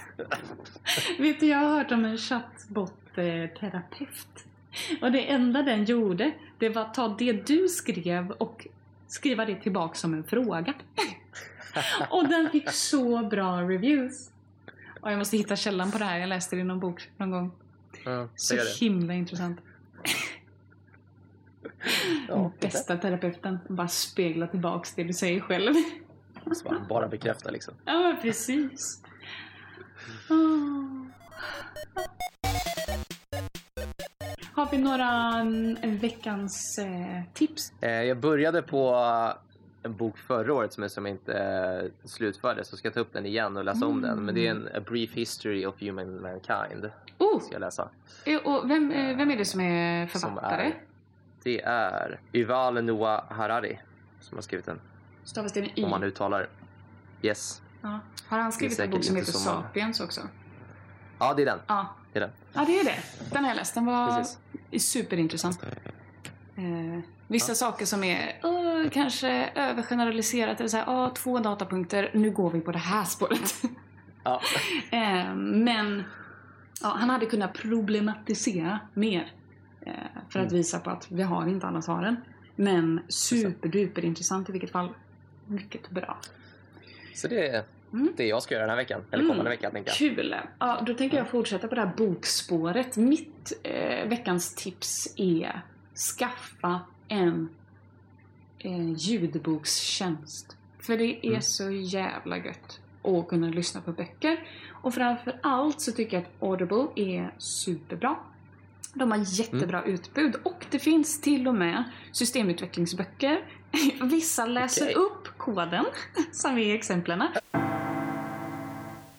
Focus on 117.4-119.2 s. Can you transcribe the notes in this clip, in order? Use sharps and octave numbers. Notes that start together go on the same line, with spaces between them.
F#1 F#2 A2 D#3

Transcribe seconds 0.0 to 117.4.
Vet du, jag har hört om en chattbot-terapeut. Och det enda den gjorde, det var att ta det du skrev och skriva det tillbaka som en fråga. och den fick så bra reviews. Och jag måste hitta källan på det här, jag läste det i någon bok någon gång. Ja, Så det himla intressant. Ja, Bästa terapeuten, bara spegla tillbaks det du säger själv. Så bara, bara bekräfta liksom. ja, precis. Ah. Har vi några mm, veckans eh, tips? Eh, jag började på en bok förra året som, som jag inte eh, slutförde så ska jag ta upp den igen och läsa om den. Men det är en A Brief History of Human Mankind. Oh, Ska jag läsa. eh, och vem, eh, vem är det som är Som författare? är, det är Yuval Noah Harari som har skrivit den. Stavas det med Y? Om man uttalar Yes. Ja. Har han skrivit är en bok som heter som Sapiens också? Ja, det är den. Ja. Det är den. ja, det är det. Den har jag läst. Den var Precis. superintressant. Eh, vissa saker som är uh, kanske övergeneraliserat. Eller så här, ah, två datapunkter, nu går vi på det här spåret. Ja. Eh, men ja, han hade kunnat problematisera mer. Eh, för att Mm. visa på att vi har inte alla svaren. Men superduper intressant i vilket fall. Mycket bra. Så det är Mm. det jag ska göra den här veckan. Eller Mm. kommande vecka tänker jag. Kul! Ja, då tänker jag fortsätta på det här bokspåret. Mitt eh, veckans tips är skaffa en eh, ljudbokstjänst. För det är Mm. så jävla gött att kunna lyssna på böcker. Och framför allt så tycker jag att Audible är superbra. De har jättebra Mm. utbud och det finns till och med systemutvecklingsböcker. Vissa läser Okej. upp koden, som är exemplen.